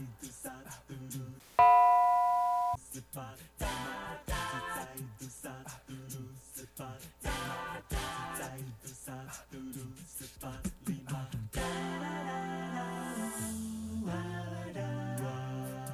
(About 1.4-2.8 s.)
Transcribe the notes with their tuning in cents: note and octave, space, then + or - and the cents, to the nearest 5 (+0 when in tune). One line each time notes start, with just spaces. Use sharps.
F5 +35 B5 +0